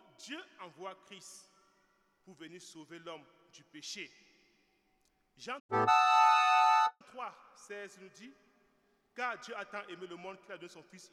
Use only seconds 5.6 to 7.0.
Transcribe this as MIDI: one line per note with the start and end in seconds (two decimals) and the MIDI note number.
5.72 5.84 45
5.72 5.84 59
5.72 5.84 67
5.72 5.84 69
5.87 6.86 78
5.87 6.86 81
5.87 6.86 87
5.87 6.86 88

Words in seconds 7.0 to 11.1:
3, 16 nous dit, car Dieu a tant aimé le monde qu'il a donné son Fils